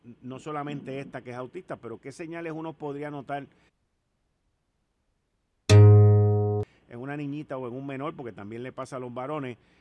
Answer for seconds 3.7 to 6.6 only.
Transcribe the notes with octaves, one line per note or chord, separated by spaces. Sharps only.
G#2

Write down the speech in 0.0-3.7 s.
no solamente esta que es autista, pero qué señales uno podría notar